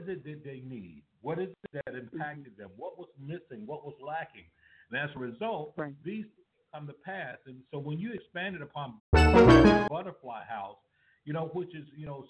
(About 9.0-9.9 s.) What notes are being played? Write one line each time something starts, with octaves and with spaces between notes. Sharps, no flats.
D#2 A4 F#5 E7
F#3 A#3 A#4
B1 B2 D4 E4 C#5 G6
G#3 G#5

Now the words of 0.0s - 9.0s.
is it that they need? What is it that impacted them? What was missing? What was lacking? And as a result, right. these come to pass. And so when you expanded upon